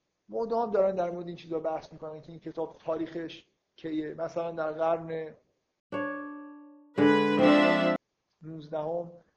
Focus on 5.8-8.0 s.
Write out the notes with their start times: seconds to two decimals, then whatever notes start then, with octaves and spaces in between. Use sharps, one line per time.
5.92 D4 C#5
6.98 D3 G#3 B4
7.39 F3 C4 D4 E5